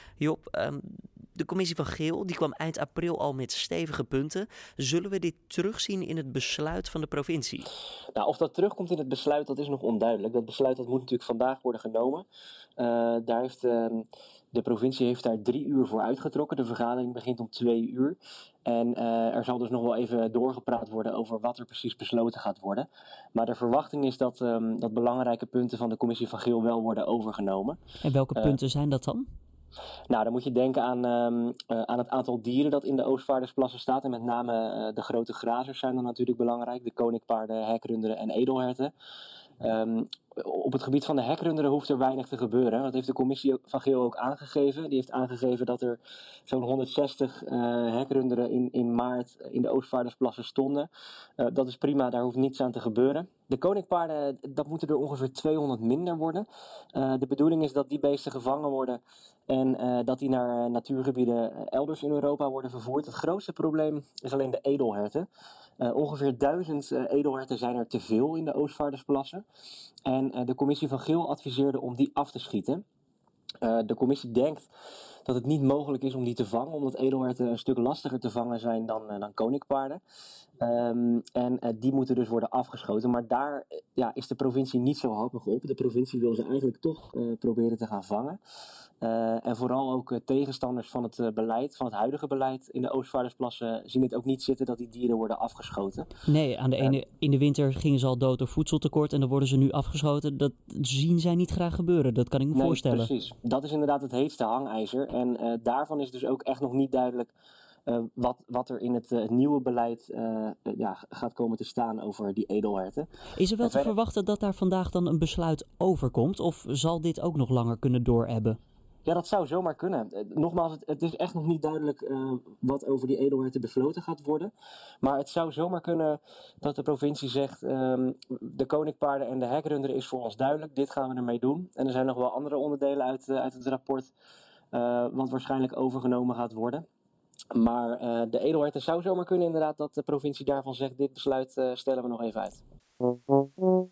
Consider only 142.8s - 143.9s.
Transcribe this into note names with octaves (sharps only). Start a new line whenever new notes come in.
B2
C#3
F#3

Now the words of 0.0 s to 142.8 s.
Job, um, de commissie van Geel die kwam eind april al met stevige punten. Zullen we dit terugzien in het besluit van de provincie? Nou, of dat terugkomt in het besluit, dat is nog onduidelijk. Dat besluit dat moet natuurlijk vandaag worden genomen. Uh, daar heeft, uh, de provincie heeft daar drie uur voor uitgetrokken. De vergadering begint om twee uur. En uh, er zal dus nog wel even doorgepraat worden over wat er precies besloten gaat worden. Maar de verwachting is dat, um, dat belangrijke punten van de commissie van Geel wel worden overgenomen. En welke punten zijn dat dan? Nou, dan moet je denken aan, um, uh, aan het aantal dieren dat in de Oostvaardersplassen staat. En met name uh, de grote grazers zijn dan natuurlijk belangrijk. De koninkpaarden, hekrunderen en edelherten. Um, op het gebied van de hekrunderen hoeft er weinig te gebeuren. Dat heeft de commissie van Geel ook aangegeven. Die heeft aangegeven dat er zo'n 160 uh, hekrunderen in, in maart in de Oostvaardersplassen stonden. Uh, dat is prima, daar hoeft niets aan te gebeuren. De koninkpaarden, dat moeten er ongeveer 200 minder worden. de bedoeling is dat die beesten gevangen worden en dat die naar natuurgebieden elders in Europa worden vervoerd. Het grootste probleem is alleen de edelherten. ongeveer duizend edelherten zijn er te veel in de Oostvaardersplassen. En de commissie van Geel adviseerde om die af te schieten. de commissie denkt dat het niet mogelijk is om die te vangen, omdat edelherten een stuk lastiger te vangen zijn dan, uh, dan koninkpaarden. Um, en uh, die moeten dus worden afgeschoten. Maar daar uh, ja, is de provincie niet zo happig op. De provincie wil ze eigenlijk toch proberen te gaan vangen. en vooral ook tegenstanders van het beleid, van het huidige beleid in de Oostvaardersplassen, zien het ook niet zitten dat die dieren worden afgeschoten. Nee, aan de ene, in de winter gingen ze al dood door voedseltekort en dan worden ze nu afgeschoten. Dat zien zij niet graag gebeuren, dat kan ik me nee, voorstellen. Precies, dat is inderdaad het heetste hangijzer. En uh, daarvan is dus ook echt nog niet duidelijk uh, wat, wat er in het uh, nieuwe beleid ja, gaat komen te staan over die edelherten. Is er wel te verwachten dat daar vandaag dan een besluit over komt? Of zal dit ook nog langer kunnen doorhebben? Ja, dat zou zomaar kunnen. Nogmaals, het, het is echt nog niet duidelijk uh, wat over die edelherten besloten gaat worden. Maar het zou zomaar kunnen dat de provincie zegt: um, de koninkpaarden en de hekrunderen is voor ons duidelijk, dit gaan we ermee doen. En er zijn nog wel andere onderdelen uit, uh, uit het rapport wat waarschijnlijk overgenomen gaat worden. Maar uh, de edelherten zou zomaar kunnen inderdaad dat de provincie daarvan zegt: dit besluit uh, stellen we nog even uit.